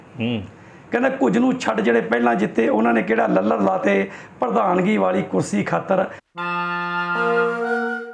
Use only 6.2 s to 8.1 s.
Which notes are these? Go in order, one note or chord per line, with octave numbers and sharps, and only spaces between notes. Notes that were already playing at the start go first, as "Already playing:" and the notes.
F3 A5 F6
A#3 A#4
F#5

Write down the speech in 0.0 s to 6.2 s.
ਹੂੰ। ਕਹਿੰਦਾ ਕੁਝ ਨੂੰ ਛੱਡ ਜਿਹੜੇ ਪਹਿਲਾਂ ਜਿੱਤੇ ਉਹਨਾਂ ਨੇ ਕਿਹੜਾ ਲੱਲਰ ਲਾਤੇ? ਪ੍ਰਧਾਨਗੀ ਵਾਲੀ ਕੁਰਸੀ ਖਾਤਰ